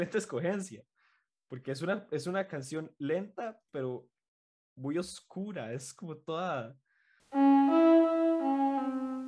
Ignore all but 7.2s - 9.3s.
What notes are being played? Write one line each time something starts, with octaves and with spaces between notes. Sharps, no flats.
C#4
E4
E4
C#4
C4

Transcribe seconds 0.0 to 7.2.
excelente escogencia, porque es una, es una canción lenta, pero muy oscura, es como toda,